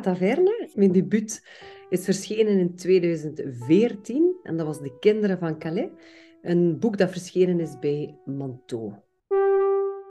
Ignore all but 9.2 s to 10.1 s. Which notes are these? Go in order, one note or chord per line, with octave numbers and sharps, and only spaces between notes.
G4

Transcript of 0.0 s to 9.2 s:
Taverne. Mijn debuut is verschenen in 2014 en dat was De Kinderen van Calais. Een boek dat verschenen is bij Manteau.